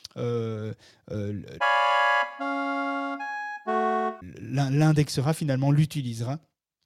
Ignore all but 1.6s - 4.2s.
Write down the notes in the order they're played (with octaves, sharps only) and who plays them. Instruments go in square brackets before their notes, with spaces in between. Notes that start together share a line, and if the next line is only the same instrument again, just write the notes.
[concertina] C#5 D5 F5 G#5 B5
C#4 F5
G#5
A3 F#4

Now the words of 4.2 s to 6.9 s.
l'in- l'indexera finalement, l'utilisera